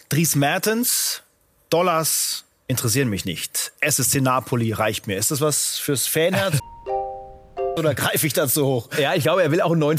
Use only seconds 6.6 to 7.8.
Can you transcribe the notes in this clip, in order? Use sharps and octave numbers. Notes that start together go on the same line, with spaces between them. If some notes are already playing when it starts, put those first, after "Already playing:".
Already playing: A#5
G4 C5 D#5 G5
G4 C5 F5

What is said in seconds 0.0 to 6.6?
Dries Mertens. Dollars interessieren mich nicht. SSC Napoli reicht mir. Ist das was fürs Fanherz